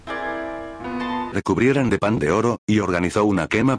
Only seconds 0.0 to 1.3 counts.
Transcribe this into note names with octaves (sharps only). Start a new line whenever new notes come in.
C4 E4 G#4 A#4 D5
A#2 B3
D#5 A5 C6